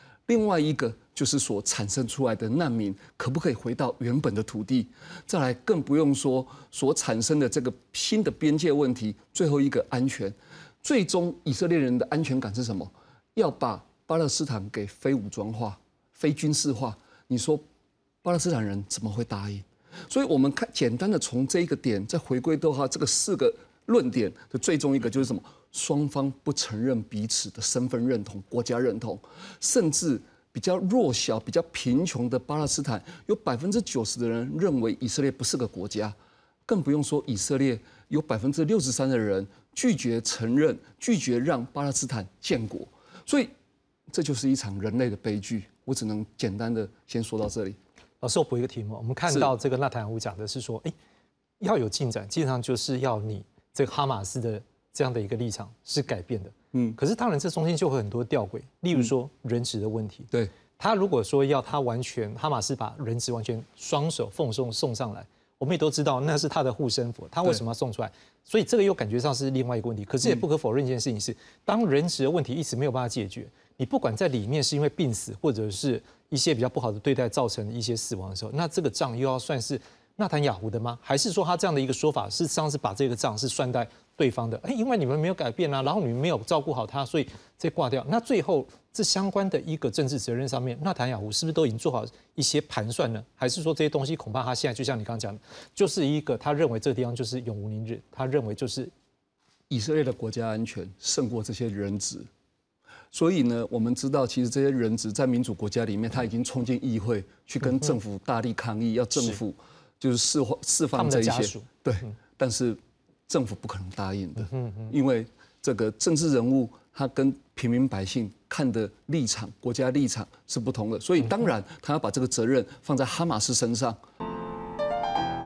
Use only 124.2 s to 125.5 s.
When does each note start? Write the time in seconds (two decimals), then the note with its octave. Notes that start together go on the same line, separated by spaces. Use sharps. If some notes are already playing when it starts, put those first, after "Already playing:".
Already playing: E2 C3 F3 A3 C4 A5 A#5 C6
124.79 D5
124.91 F5
125.03 G5
125.15 E1 E2 E3 G5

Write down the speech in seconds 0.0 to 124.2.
另外一个就是所产生出来的难民，可不可以回到原本的土地？再来，更不用说所产生的这个新的边界问题。最后一个安全，最终以色列人的安全感是什么？要把巴勒斯坦给非武装化、非军事化，你说巴勒斯坦人怎么会答应？所以，我们看简单的从这一个点再回归的话，这个四个论点的最终一个就是什么？双方不承认彼此的身份认同、国家认同，甚至比较弱小、比较贫穷的巴勒斯坦，有百分之九十的人认为以色列不是个国家，更不用说以色列有百分之六十三的人拒绝承认、拒绝让巴勒斯坦建国。所以，这就是一场人类的悲剧。我只能简单的先说到这里。老师，我补一个题目。我们看到这个纳坦雅胡讲的是说，哎，要有进展，基本上就是要你这个哈马斯的这样的一个立场是改变的。嗯。可是当然，这中间就会很多吊诡，例如说人质的问题。对。他如果说要他完全哈马斯把人质完全双手奉送送上来。我们也都知道那是他的护身符，他为什么要送出来？所以这个又感觉上是另外一个问题。可是也不可否认一件事情是，当人质的问题一直没有办法解决，你不管在里面是因为病死，或者是一些比较不好的对待造成一些死亡的时候，那这个账又要算是纳坦雅胡的吗？还是说他这样的一个说法，事实上是把这个账是算在？对方的，哎，因为你们没有改变啊，然后你们没有照顾好他，所以这挂掉。那最后这相关的一个政治责任上面，纳坦雅胡是不是都已经做好一些盘算呢？还是说这些东西恐怕他现在就像你刚刚讲的，就是一个他认为这个地方就是永无宁日，他认为就是以色列的国家安全胜过这些人质。所以呢，我们知道其实这些人质在民主国家里面，他已经冲进议会去跟政府大力抗议，要政府就是释放释放这一些。对，但是。政府不可能答应的，因为这个政治人物他跟平民百姓看的立场、国家立场是不同的，所以当然他要把这个责任放在哈马斯身上。